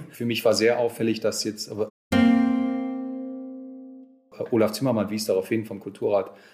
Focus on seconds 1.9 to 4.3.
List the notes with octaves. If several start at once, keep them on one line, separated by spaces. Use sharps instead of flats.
A#3 C4